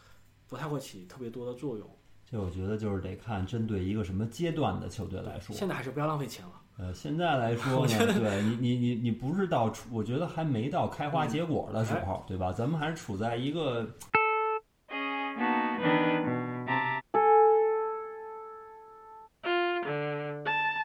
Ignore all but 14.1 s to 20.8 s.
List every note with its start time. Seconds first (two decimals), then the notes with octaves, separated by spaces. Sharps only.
14.15 A4
14.90 C#4 G#4 D#5
15.37 A#3 B3 D#4 F#4 A5
15.79 D#3 E3 B3 D4 D#4 B4
16.23 B2
16.67 C3 C4 E5 A5 A#5 D6
17.14 A4 G#5
19.44 F4
19.85 D3
20.46 A5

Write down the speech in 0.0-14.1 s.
不太会起特别多的作用。这我觉得就是得看针对一个什么阶段的球队来说。现在还是不要浪费钱了。呃，现在来说呢，对你你你你不是到出，我觉得还没到开花结果的时候，对吧？咱们还是处在一个